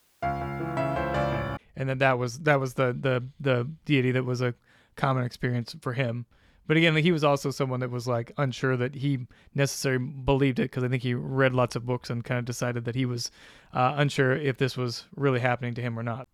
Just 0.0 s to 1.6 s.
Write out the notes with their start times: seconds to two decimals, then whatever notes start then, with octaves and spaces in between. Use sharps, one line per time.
0.22 C#2 F5
0.41 C#2
0.60 E3
0.77 C#3 E5
0.96 C#2 C5
1.14 C#2 D5
1.32 A1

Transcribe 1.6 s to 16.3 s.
and then that was that was the the the deity that was a common experience for him. But again, like, he was also someone that was like unsure that he necessarily believed it because I think he read lots of books and kind of decided that he was uh, unsure if this was really happening to him or not.